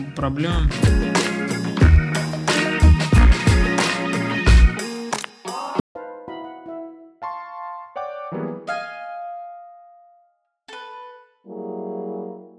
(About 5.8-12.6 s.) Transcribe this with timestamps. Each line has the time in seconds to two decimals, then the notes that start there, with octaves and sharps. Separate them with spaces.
5.95 D#4 B4 C5 F5 A5
6.28 E4 F#4 D#5 F5 A#5 B5
6.44 F#5
6.66 E4 E5
7.22 F5 A5 C6 C#6
7.96 C#5 D5 F#5 G5 D6
8.32 E3 F#3 G3 A#3 B3 G#4
8.67 D#5 F5 G#5
10.68 A4 B4
11.47 F#3 G3 A#3 E4 G#4